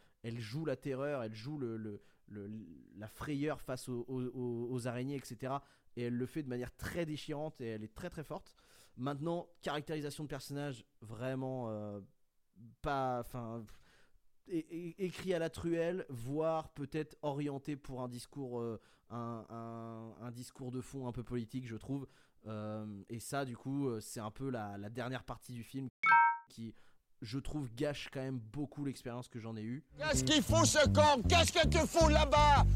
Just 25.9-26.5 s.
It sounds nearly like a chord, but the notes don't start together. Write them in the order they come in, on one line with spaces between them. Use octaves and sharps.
C#7 E6 G6 A#5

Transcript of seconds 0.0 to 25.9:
elle joue la terreur, elle joue le, le, la frayeur face aux, araignées, etc. Et elle le fait de manière très déchirante et elle est très très forte. Maintenant, caractérisation de personnage vraiment pas, écrit à la truelle, voire peut-être orienté pour un discours, euh, un, discours de fond un peu politique, je trouve. Euh, et ça, du coup, euh, c'est un peu la, la dernière partie du film